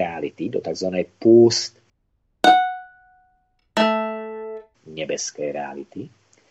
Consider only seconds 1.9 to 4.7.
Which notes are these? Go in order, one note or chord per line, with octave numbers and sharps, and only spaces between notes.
F#5
A3